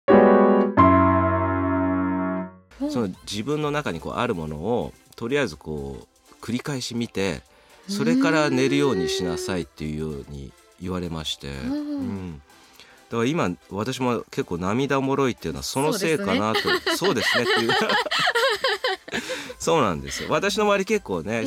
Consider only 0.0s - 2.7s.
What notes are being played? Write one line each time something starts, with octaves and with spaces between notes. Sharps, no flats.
G3 G#3 B3 F#4 G4 C#5
F#2 E4 C6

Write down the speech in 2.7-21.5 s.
その自分の中にこうあるものをとりあえずこう繰り返し見てそれから寝るようにしなさいっていうように言われまして、うん。うん、だから今私も結構涙もろいっていうのはそのせいかなと。そうですね。っていうそうなんですよ。私の周り結構ね、ええ。